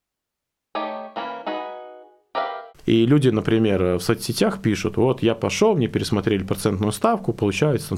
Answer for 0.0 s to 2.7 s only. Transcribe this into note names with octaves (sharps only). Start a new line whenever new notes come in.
A3 D#4 G4 C#5
E3 A#3 C#4 B5
D#4 F#4 G#4 B4
G4 A#4 B4 E5 F5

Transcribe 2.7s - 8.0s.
И люди, например, в соцсетях пишут, вот я пошел, мне пересмотрели процентную ставку, получается ну,